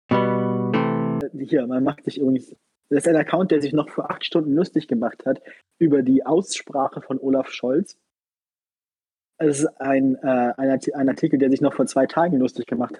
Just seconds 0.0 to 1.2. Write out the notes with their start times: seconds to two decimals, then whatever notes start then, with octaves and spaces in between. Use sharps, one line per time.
0.11 B2 G3 B3
0.74 C3 E3 A3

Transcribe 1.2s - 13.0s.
hier, man macht sich übrigens, das ist ein Account, der sich noch vor acht Stunden lustig gemacht hat über die Aussprache von Olaf Scholz. Es ist ein, äh, ein, ein Artikel, der sich noch vor zwei Tagen lustig gemacht